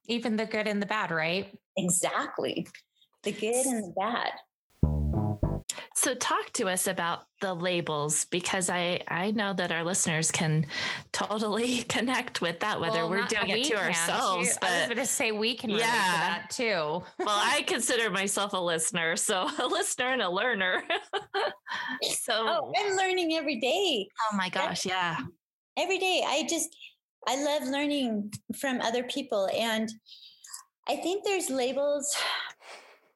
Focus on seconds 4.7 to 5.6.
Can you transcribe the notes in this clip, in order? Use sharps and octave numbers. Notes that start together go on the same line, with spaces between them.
D2
G#2 C#3 E3
G1 G2 E3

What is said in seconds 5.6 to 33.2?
So talk to us about the labels because I I know that our listeners can totally connect with that whether well, we're doing it to ourselves. But, I was going to say we can yeah. that too. well, I consider myself a listener, so a listener and a learner. so oh, I'm learning every day. Oh my gosh, yeah. Every day, I just I love learning from other people, and I think there's labels.